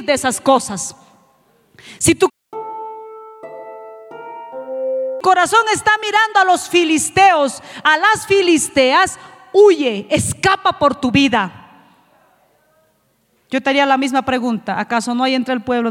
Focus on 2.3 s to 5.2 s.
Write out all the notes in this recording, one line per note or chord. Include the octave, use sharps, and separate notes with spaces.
A4
E5
A#4
C4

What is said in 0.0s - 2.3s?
de esas cosas. Si tu